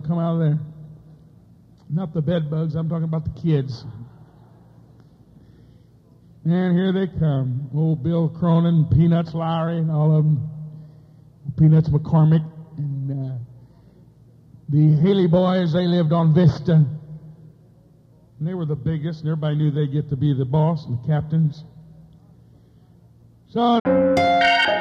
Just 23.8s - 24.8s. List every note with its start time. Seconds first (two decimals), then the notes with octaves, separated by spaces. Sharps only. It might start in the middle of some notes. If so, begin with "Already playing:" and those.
23.85 F#2 C4
24.17 F5
24.41 F#5 A#5 G6
24.65 D#5 G#5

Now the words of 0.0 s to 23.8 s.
come out of there. Not the bed bugs, I'm talking about the kids. And here they come. Old Bill Cronin, Peanuts Lowry, and all of them. Peanuts McCormick. The Haley boys, they lived on Vista. And they were the biggest, and everybody knew they'd get to be the boss and the captains. So